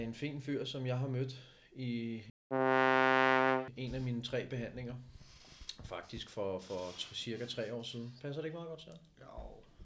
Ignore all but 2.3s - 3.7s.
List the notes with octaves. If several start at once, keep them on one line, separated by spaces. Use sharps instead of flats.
C3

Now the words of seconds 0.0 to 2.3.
en fin fyr, som jeg har mødt i